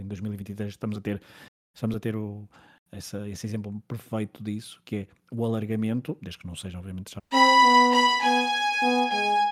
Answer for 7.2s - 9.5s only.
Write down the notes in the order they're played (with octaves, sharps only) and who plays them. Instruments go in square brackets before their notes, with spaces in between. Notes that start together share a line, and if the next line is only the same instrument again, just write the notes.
[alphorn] C4 [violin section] B5
[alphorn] B3
[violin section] B5
[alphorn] B3 [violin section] G#5
[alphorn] B3
[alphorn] G#3 [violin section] G#5